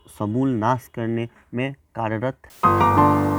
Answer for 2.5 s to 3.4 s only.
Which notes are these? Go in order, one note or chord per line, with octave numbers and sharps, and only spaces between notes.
G1 C6 D#6
G1 A#5 D6
D3 A5 C6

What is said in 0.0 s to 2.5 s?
समूल नाश करने में कार्यरत